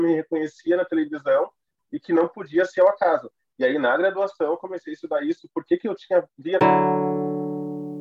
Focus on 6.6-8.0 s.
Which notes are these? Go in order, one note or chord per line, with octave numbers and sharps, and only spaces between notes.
D3 F#3 E4